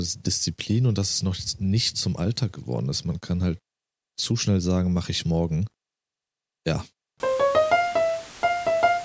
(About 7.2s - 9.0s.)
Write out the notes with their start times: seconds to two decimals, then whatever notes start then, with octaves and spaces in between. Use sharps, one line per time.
7.23 C5
7.40 C#5
7.55 D#5
7.71 F5
7.95 E5
8.43 F5
8.67 E5
8.83 F5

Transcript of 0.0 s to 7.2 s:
Disziplin und dass es noch nicht zum Alltag geworden ist. Man kann halt zu schnell sagen, mache ich morgen. Ja,